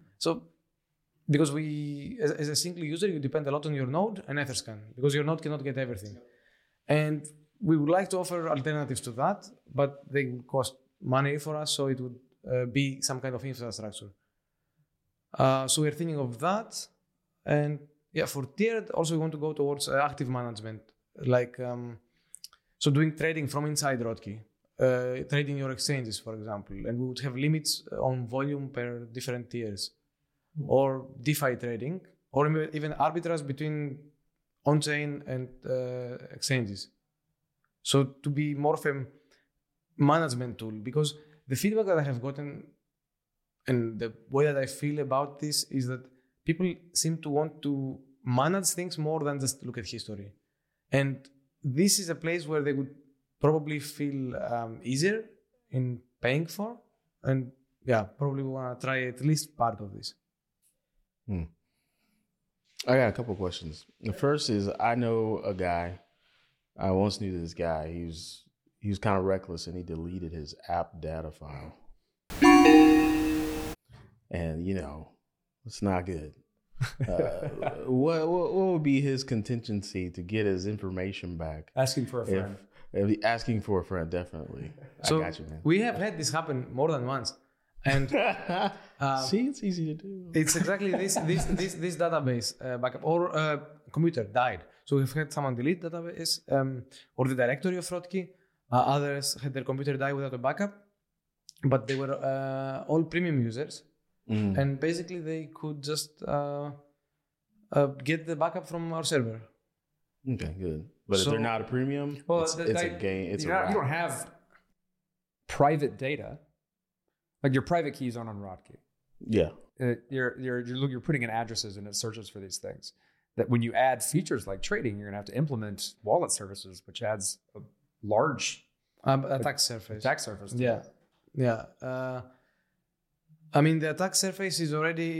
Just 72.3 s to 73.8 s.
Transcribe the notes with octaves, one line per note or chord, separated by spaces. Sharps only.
C#4 D4 F4 F#5 B5 C#6
D#4 A#4 G5 E7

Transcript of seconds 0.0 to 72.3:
So because we as, as a single user you depend a lot on your node and etherscan because your node cannot get everything. And we would like to offer alternatives to that but they would cost money for us so it would uh, be some kind of infrastructure. Uh, so we're thinking of that. And yeah for tiered also we want to go towards uh, active management. Like um, so doing trading from inside Rotki uh, trading your exchanges for example. And we would have limits on volume per different tiers or DeFi trading, or even arbitrage between on-chain and uh, exchanges. So to be more of a management tool, because the feedback that I have gotten and the way that I feel about this is that people seem to want to manage things more than just look at history, and this is a place where they would probably feel um, easier in paying for, and yeah, probably want to try at least part of this. I got a couple questions. The first is I know a guy. I once knew this guy. He was he was kind of reckless and he deleted his app data file,